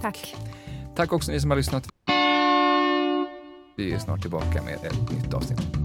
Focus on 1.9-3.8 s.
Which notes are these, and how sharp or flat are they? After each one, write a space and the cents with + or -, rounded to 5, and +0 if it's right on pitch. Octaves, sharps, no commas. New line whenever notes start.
D4 +0 F#4 -45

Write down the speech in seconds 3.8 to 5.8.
Vi är snart tillbaka med ett nytt avsnitt.